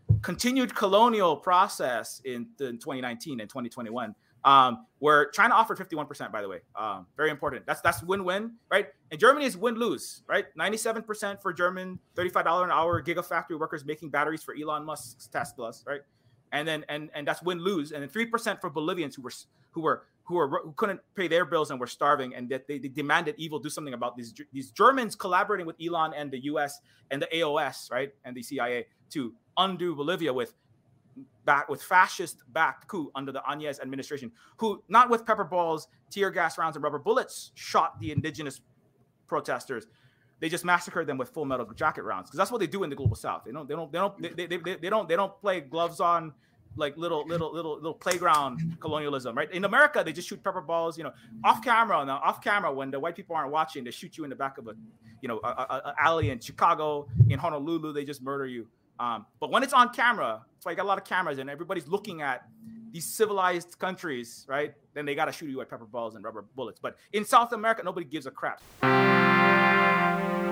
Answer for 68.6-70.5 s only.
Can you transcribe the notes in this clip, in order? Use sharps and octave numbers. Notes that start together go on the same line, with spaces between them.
C3 F3 G3 F4 G4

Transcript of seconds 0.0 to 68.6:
continued colonial process in, in 2019 and 2021. Um, where China offered 51%, by the way. Um, very important. That's that's win-win, right? And Germany is win-lose, right? 97% for German, $35 an hour gigafactory workers making batteries for Elon Musk's Teslas, right? And then and and that's win lose, and then three percent for Bolivians who were who were who were who couldn't pay their bills and were starving, and that they, they demanded Evo do something about these these Germans collaborating with Elon and the U.S. and the AOS, right, and the CIA to undo Bolivia with back with fascist backed coup under the Añez administration, who not with pepper balls, tear gas rounds, and rubber bullets shot the indigenous protesters. They just massacred them with full metal jacket rounds because that's what they do in the global south. They don't they don't they don't they, they, they, they don't they don't play gloves on like little little little little playground colonialism, right? In America, they just shoot pepper balls, you know, off camera. Now, off camera, when the white people aren't watching, they shoot you in the back of a, you know, a, a, a alley in Chicago, in Honolulu, they just murder you. Um, but when it's on camera, that's why you got a lot of cameras and everybody's looking at these civilized countries, right? Then they got to shoot you with pepper balls and rubber bullets. But in South America, nobody gives a crap.